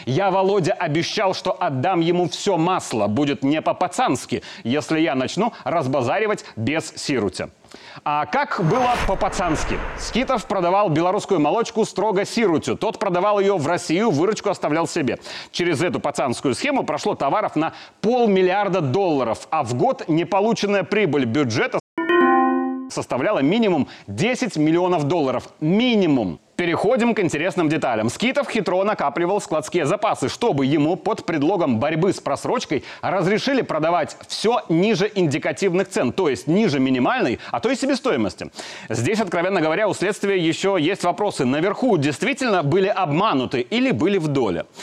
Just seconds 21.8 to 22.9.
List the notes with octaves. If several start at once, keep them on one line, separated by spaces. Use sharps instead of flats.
E4
F4
C4